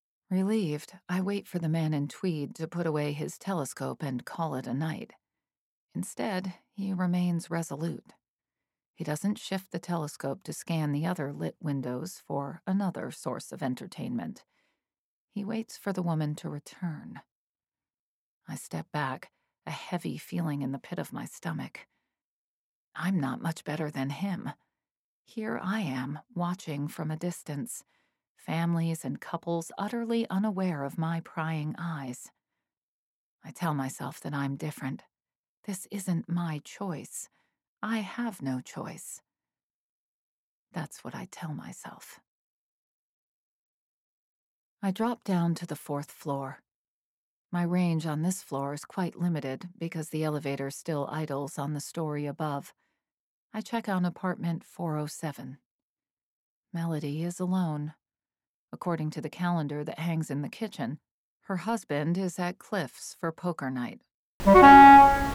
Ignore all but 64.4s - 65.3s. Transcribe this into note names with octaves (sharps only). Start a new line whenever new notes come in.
G3
F#4
C#4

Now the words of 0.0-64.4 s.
Relieved, I wait for the man in tweed to put away his telescope and call it a night. Instead, he remains resolute. He doesn't shift the telescope to scan the other lit windows for another source of entertainment. He waits for the woman to return. I step back, a heavy feeling in the pit of my stomach. I'm not much better than him. Here I am, watching from a distance, families and couples utterly unaware of my prying eyes. I tell myself that I'm different. This isn't my choice. I have no choice. That's what I tell myself. I drop down to the fourth floor. My range on this floor is quite limited because the elevator still idles on the story above. I check on apartment 407. Melody is alone. According to the calendar that hangs in the kitchen, her husband is at Cliff's for poker night.